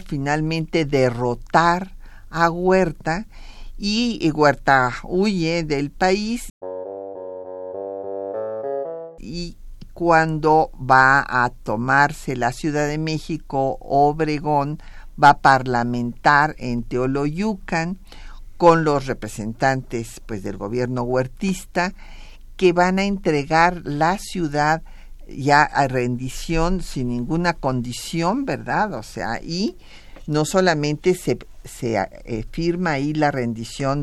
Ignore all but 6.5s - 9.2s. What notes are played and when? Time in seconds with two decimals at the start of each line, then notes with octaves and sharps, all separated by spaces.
6.62 F#2
6.84 G2
7.14 F#2
7.44 F#2
7.73 G2
8.03 G2
8.33 A2
8.63 C#3
8.84 E3